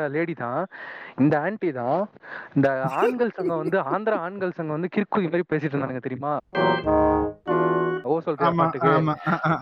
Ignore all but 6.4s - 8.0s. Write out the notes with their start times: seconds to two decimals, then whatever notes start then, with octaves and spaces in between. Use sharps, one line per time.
6.55 E2 A#2 F#3 G4 C5
6.84 D2 G#2 D#3 G#3
7.48 E2 D4 F4 F#4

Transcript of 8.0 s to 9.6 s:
ஓ சொல்ற பாட்டுக்கு?